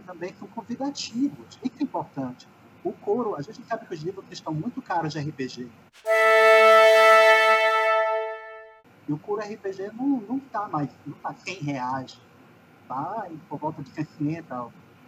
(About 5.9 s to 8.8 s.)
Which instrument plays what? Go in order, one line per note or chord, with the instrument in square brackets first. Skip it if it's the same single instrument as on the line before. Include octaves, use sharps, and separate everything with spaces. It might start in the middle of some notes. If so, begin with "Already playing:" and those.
[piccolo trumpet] A4 [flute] E5